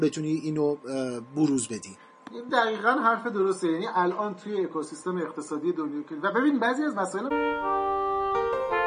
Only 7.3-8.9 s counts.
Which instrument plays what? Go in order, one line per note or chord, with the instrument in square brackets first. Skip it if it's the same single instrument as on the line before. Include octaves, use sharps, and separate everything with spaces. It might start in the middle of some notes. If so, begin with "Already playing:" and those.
Already playing: [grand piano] D4 [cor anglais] A#4
[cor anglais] G4
[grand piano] A#4
C5
[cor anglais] F4 [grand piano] A4